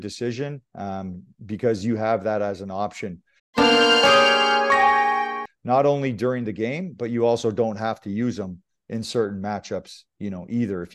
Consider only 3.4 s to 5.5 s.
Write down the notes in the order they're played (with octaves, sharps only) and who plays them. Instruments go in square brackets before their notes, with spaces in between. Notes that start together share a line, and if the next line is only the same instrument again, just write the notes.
[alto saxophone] A#3 [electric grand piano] B3 [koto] D4 [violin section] C6 F6 G6
[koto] A#3 G4 G#4 [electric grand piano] C#5 [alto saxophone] G#5
[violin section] G5 [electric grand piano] C#6 A#6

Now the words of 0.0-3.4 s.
decision um, because you have that as an option,